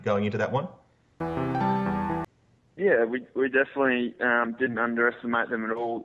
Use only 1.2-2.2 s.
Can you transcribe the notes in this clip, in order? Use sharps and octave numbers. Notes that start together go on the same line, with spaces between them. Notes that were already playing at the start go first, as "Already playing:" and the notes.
Already playing: E2 E3
C3
G5
G3 A5
E2
E3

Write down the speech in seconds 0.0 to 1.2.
going into that one.